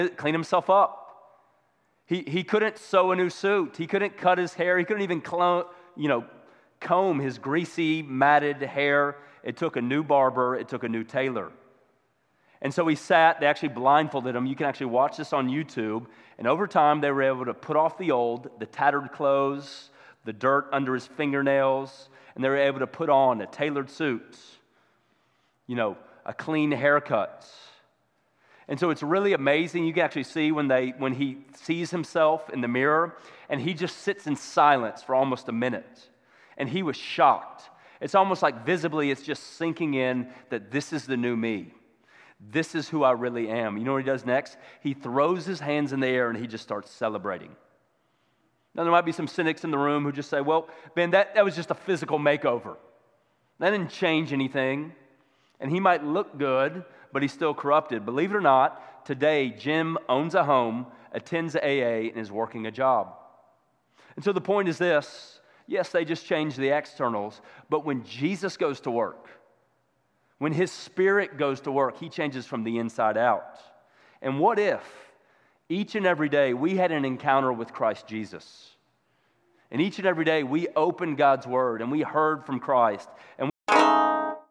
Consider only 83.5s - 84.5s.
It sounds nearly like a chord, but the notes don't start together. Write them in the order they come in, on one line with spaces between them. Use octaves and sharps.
G#3 C#3 D#4 A3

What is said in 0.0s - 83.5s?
it, clean himself up. He, he couldn't sew a new suit. He couldn't cut his hair. He couldn't even clone, you know, comb his greasy, matted hair. It took a new barber, it took a new tailor. And so he sat, they actually blindfolded him. You can actually watch this on YouTube. And over time, they were able to put off the old, the tattered clothes, the dirt under his fingernails, and they were able to put on a tailored suit, you know, a clean haircut. And so it's really amazing. You can actually see when, they, when he sees himself in the mirror, and he just sits in silence for almost a minute and he was shocked. It's almost like visibly it's just sinking in that this is the new me. This is who I really am. You know what he does next? He throws his hands in the air and he just starts celebrating. Now, there might be some cynics in the room who just say, well, Ben, that, that was just a physical makeover. That didn't change anything. And he might look good, but he's still corrupted. Believe it or not, today Jim owns a home, attends AA, and is working a job. And so the point is this Yes, they just change the externals, but when Jesus goes to work, when his spirit goes to work, he changes from the inside out. And what if each and every day we had an encounter with Christ Jesus? And each and every day we opened God's word and we heard from Christ and